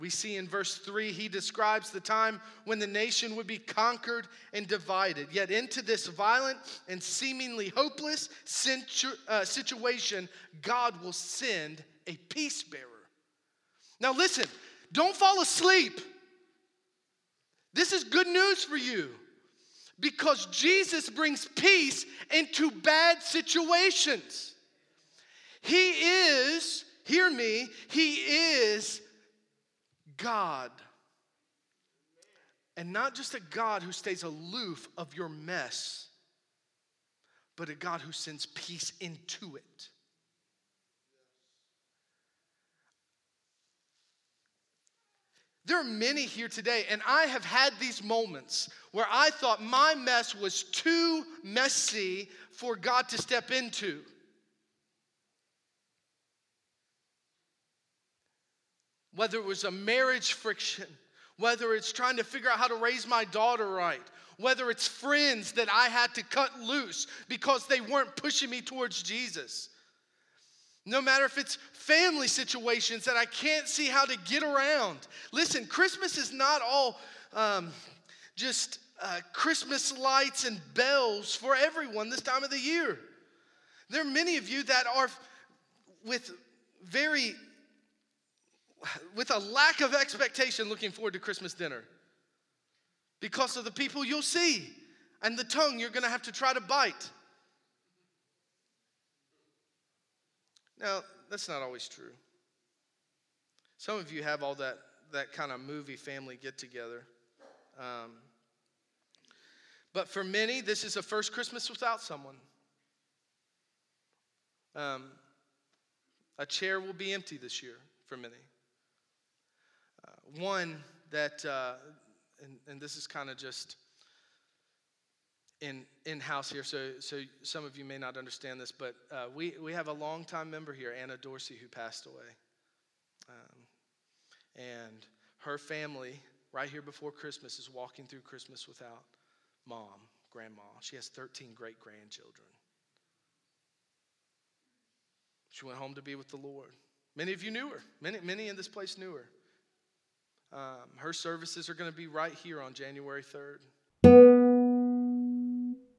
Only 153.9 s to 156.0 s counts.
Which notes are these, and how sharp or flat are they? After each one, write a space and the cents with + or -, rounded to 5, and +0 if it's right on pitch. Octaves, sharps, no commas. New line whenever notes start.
B3 -10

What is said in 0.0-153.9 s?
We see in verse 3, he describes the time when the nation would be conquered and divided. Yet, into this violent and seemingly hopeless uh, situation, God will send a peace bearer. Now, listen, don't fall asleep. This is good news for you because Jesus brings peace into bad situations. He is, hear me, He is God. And not just a God who stays aloof of your mess, but a God who sends peace into it. There are many here today, and I have had these moments where I thought my mess was too messy for God to step into. Whether it was a marriage friction, whether it's trying to figure out how to raise my daughter right, whether it's friends that I had to cut loose because they weren't pushing me towards Jesus. No matter if it's family situations that I can't see how to get around. Listen, Christmas is not all um, just uh, Christmas lights and bells for everyone this time of the year. There are many of you that are with very with a lack of expectation looking forward to Christmas dinner because of the people you'll see and the tongue you're going to have to try to bite. Now, that's not always true. Some of you have all that, that kind of movie family get together. Um, but for many, this is a first Christmas without someone. Um, a chair will be empty this year for many. One that, uh, and, and this is kind of just in in house here, so so some of you may not understand this, but uh, we we have a longtime member here, Anna Dorsey, who passed away. Um, And her family, right here before Christmas, is walking through Christmas without mom, grandma. She has 13 great grandchildren. She went home to be with the Lord. Many of you knew her. Many, many in this place knew her. Um, her services are going to be right here on January 3rd